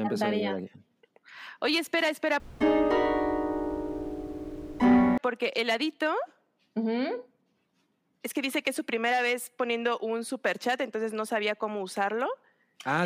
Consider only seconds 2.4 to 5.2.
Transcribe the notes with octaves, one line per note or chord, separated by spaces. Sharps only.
D4 D#4 G#4
F#4 A#4 B5
F#2 F#3 G3 B3 B5